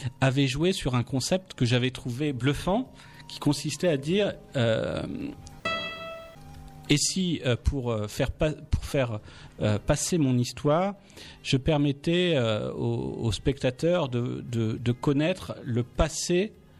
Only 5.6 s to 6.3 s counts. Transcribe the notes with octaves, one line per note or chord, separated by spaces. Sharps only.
E5